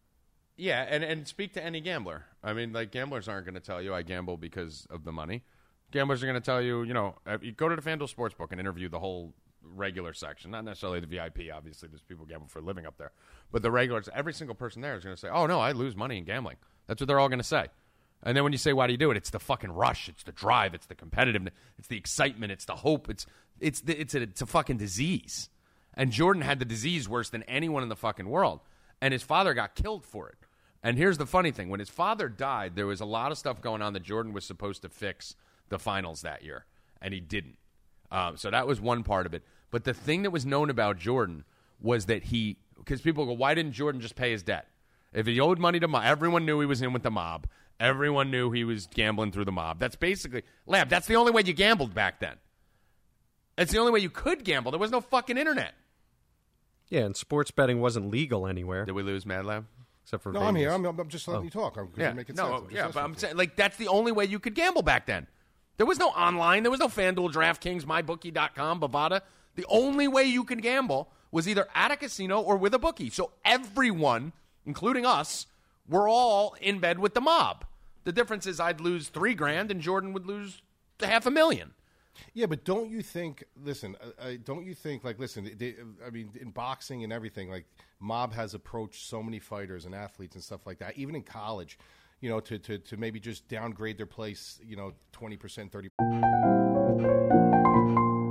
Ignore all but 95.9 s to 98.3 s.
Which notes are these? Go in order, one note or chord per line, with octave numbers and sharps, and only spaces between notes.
A#2 G5
G5
F#5
G3 C4 E4 F5
C#5
A#2 C5
C5
C#5
F3 A#3 D4 F#5
G5
C6
A#2 B5
C6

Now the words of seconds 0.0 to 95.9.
Yeah, and, and speak to any gambler. I mean, like gamblers aren't going to tell you I gamble because of the money. Gamblers are going to tell you, you know, uh, you go to the FanDuel Sportsbook and interview the whole regular section, not necessarily the VIP. Obviously, there's people gambling for a living up there, but the regulars, every single person there is going to say, "Oh no, I lose money in gambling." That's what they're all going to say. And then when you say, "Why do you do it?" It's the fucking rush, it's the drive, it's the competitiveness, it's the excitement, it's the hope, it's it's the, it's a, it's a fucking disease. And Jordan had the disease worse than anyone in the fucking world, and his father got killed for it. And here's the funny thing: when his father died, there was a lot of stuff going on that Jordan was supposed to fix the finals that year, and he didn't. Um, so that was one part of it. But the thing that was known about Jordan was that he, because people go, why didn't Jordan just pay his debt? If he owed money to mob, everyone knew he was in with the mob. Everyone knew he was gambling through the mob. That's basically, Lab, that's the only way you gambled back then. That's the only way you could gamble. There was no fucking internet. Yeah, and sports betting wasn't legal anywhere Did we lose Mad Lab? except for No, I'm here. I'm, I'm just letting you talk. I'm, 'cause Yeah, you're making no, sense. I'm yeah, but I'm saying like that's the only way you could gamble back then. There was no online. There was no FanDuel, DraftKings, MyBookie.com, Bovada. The only way you could gamble was either at a casino or with a bookie. So everyone, including us, were all in bed with the mob. The difference is I'd lose three grand and Jordan would lose half a million. Yeah, but don't you think? Listen, uh, uh, don't you think? Like, listen. They, I mean, in boxing and everything, like mob has approached so many fighters and athletes and stuff like that. Even in college, you know, to to, to maybe just downgrade their place, you know, twenty percent, thirty